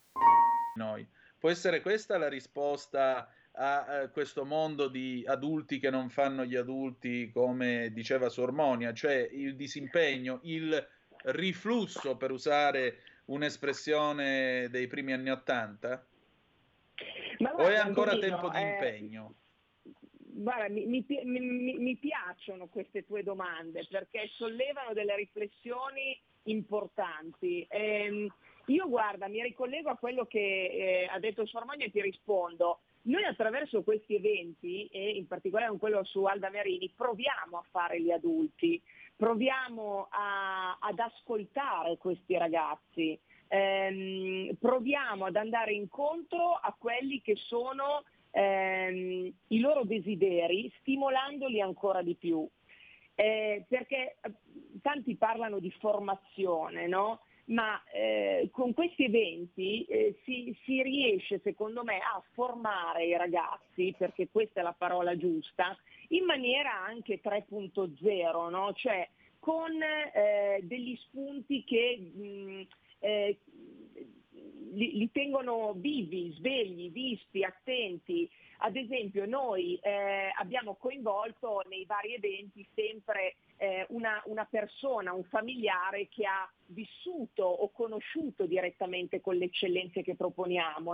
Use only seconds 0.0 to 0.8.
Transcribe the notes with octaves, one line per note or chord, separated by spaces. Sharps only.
C6
A#5
C#6
A#5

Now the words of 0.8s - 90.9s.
noi. Può essere questa la risposta a, a questo mondo di adulti che non fanno gli adulti, come diceva Sormonia, cioè il disimpegno, il riflusso, per usare un'espressione dei primi anni Ottanta? o è ancora Antonino, tempo di eh, impegno? Guarda, mi, mi, mi, mi, piacciono queste tue domande perché sollevano delle riflessioni importanti. Eh, io guarda, mi ricollego a quello che eh, ha detto Sormagno e ti rispondo. Noi attraverso questi eventi, e in particolare con quello su Alda Merini, proviamo a fare gli adulti, proviamo a, ad ascoltare questi ragazzi, ehm, proviamo ad andare incontro a quelli che sono ehm, i loro desideri, stimolandoli ancora di più. Eh, perché eh, tanti parlano di formazione, no? Ma eh, con questi eventi eh, si, si, riesce secondo me a formare i ragazzi, perché questa è la parola giusta, in maniera anche 3.0, no? cioè con eh, degli spunti che mh, eh, li, li, tengono vivi, svegli, vispi, attenti. Ad esempio noi eh, abbiamo coinvolto nei vari eventi sempre eh, una, una, persona, un familiare che ha vissuto o conosciuto direttamente con le eccellenze che proponiamo.